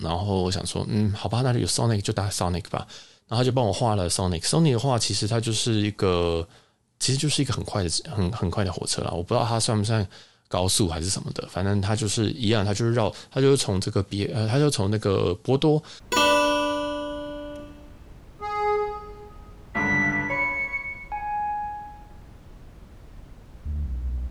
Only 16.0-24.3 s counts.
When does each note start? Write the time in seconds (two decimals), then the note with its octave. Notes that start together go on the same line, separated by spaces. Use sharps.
16.12 D4 B4
18.41 G#4
19.75 C#2 G2 D3 B6
20.30 C#5 B5 C#7
21.12 G#5
23.65 D2
23.84 B1